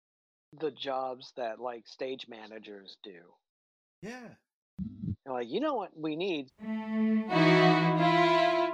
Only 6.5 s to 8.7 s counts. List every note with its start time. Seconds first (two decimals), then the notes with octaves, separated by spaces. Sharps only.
6.62 A3
7.32 E3 D#4 E4 F#4
7.97 E4 F4